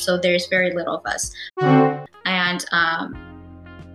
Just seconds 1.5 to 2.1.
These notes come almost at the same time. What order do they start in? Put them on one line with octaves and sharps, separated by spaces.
F#4 D3 C4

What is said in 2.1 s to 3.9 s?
and um,